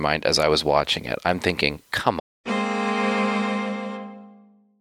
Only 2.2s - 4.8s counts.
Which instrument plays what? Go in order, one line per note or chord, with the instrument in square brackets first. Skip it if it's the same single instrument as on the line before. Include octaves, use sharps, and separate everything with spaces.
[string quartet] G#3 A#3 C4 C5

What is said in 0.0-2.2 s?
mind as I was watching it. I'm thinking, come